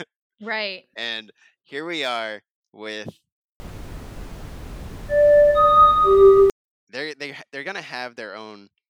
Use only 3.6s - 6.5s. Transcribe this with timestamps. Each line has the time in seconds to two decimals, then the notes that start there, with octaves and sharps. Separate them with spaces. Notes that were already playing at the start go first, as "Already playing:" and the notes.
5.10 D5
5.55 D#6
6.05 G4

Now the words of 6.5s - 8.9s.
they're they they're gonna have their own